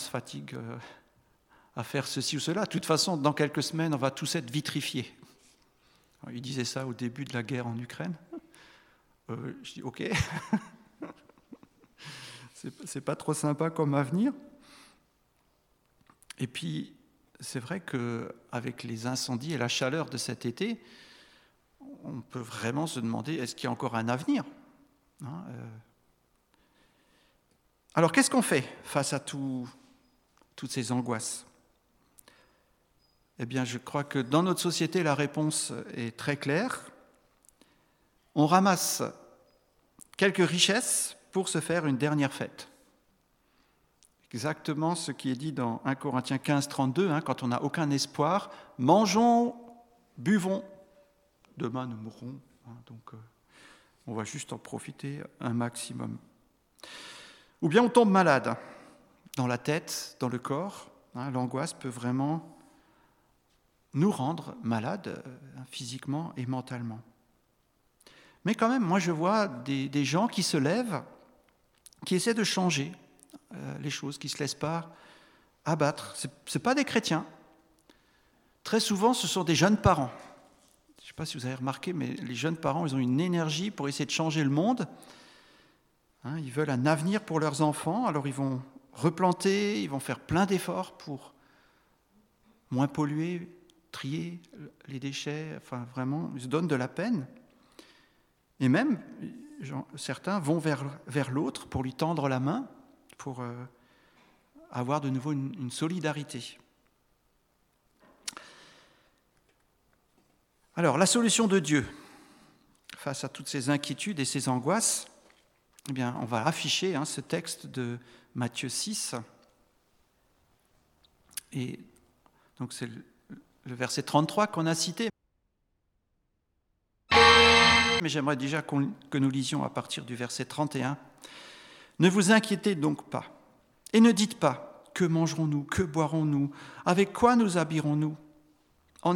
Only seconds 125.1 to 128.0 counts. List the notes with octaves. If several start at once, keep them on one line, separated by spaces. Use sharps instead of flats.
E2 A#3 A#4 G#5 C#6 E6 G6 C7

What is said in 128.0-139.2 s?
mais j'aimerais déjà que nous lisions à partir du verset 31. Ne vous inquiétez donc pas, et ne dites pas que mangerons-nous Que boirons-nous Avec quoi nous habillerons-nous? En